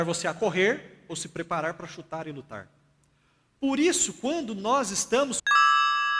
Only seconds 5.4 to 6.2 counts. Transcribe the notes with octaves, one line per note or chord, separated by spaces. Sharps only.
D6 E6 G#6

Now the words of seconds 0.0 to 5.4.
você a correr ou se preparar para chutar e lutar. Por isso, quando nós estamos